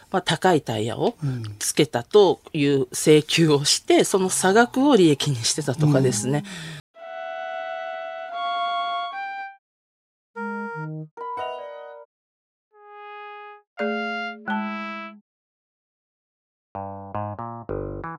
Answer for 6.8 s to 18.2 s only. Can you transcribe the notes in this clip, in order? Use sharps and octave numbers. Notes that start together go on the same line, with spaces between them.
E5 F#5
F5 C#6
G5
G#3 A#4
D#3
A#4 B5
B4 D#5 E5 F#5 F7
D5
G#4
A3 G#4 D5 F5
G#3 E4 A5
G2
G#2
A#2
G1
E3